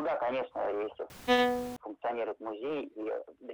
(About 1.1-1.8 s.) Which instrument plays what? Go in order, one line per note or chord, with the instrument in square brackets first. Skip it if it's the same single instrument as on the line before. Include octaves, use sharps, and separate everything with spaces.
[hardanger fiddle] B3